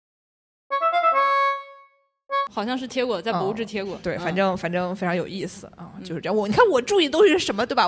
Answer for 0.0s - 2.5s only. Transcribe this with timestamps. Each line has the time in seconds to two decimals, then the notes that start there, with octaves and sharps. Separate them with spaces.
0.71 C#5
0.82 E5
0.93 F5
1.03 E5
1.14 C#5
2.31 C#5